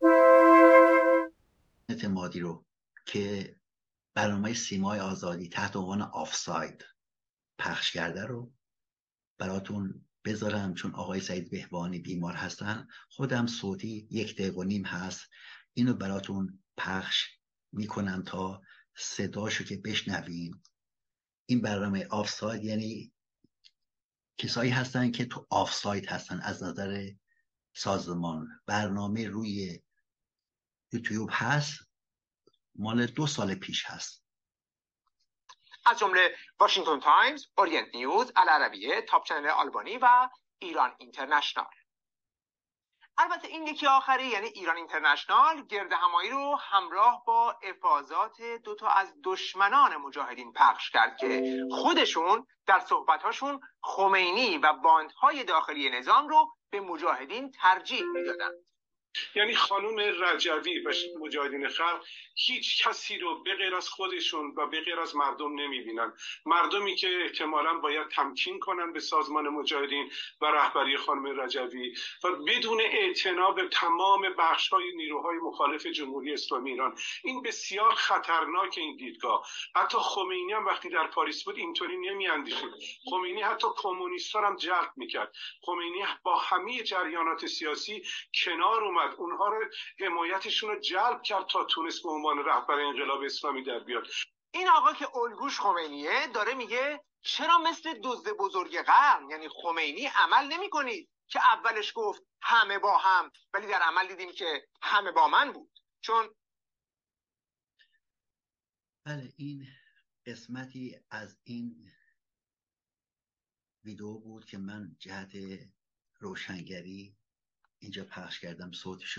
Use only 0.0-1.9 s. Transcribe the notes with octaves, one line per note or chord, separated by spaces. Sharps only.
E4 C5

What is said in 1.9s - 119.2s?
اعتمادی رو که برنامه سیمای آزادی تحت عنوان آفساید پخش کرده رو براتون بذارم چون آقای سعید بهبانی بیمار هستن. خودم صوتی یک دقیقه و نیم هست. اینو براتون پخش می‌کنم تا صداشو که بشنویم این برنامه آفساید یعنی کسایی هستن که تو آفساید هستن از نظر سازمان. برنامه روی یوتیوب هست. مال دو سال پیش هست. از جمله واشنگتن تایمز، اورینت نیوز، العربیه، تاپ چنل آلبانی و ایران اینترنشنال. البته این یکی آخری یعنی ایران اینترنشنال گرد همایی رو همراه با افاضات دوتا از دشمنان مجاهدین پخش کرد که خودشون در صحبتهاشون خمینی و باندهای داخلی نظام رو به مجاهدین ترجیح می‌دادند. یعنی خانم رجوی و مجاهدین خلق هیچ کسی رو به غیر از خودشون و به غیر از مردم نمی‌بینن. مردمی که احتمالا باید تمکین کنن به سازمان مجاهدین و رهبری خانم رجوی و بدون اعتنا تمام بخش های نیروهای مخالف جمهوری اسلامی ایران. این بسیار خطرناک این دیدگاه. حتی خمینی هم وقتی در پاریس بود اینطوری نمیاندیشید. خمینی حتی کمونیست هم جلب می‌کرد. خمینی با همه جریانات سیاسی کنار اومد. اونها رو حمایتشون رو جلب کرد تا تونست به عنوان رهبر انقلاب اسلامی در بیاد. این آقا که الگوش خمینیه داره میگه چرا مثل دزد بزرگ قرن یعنی خمینی عمل نمی کنید که اولش گفت همه با هم ولی در عمل دیدیم که همه با من بود. چون بله این قسمتی از این ویدیو بود که من جهت روشنگری اینجا پخش کردم صوتش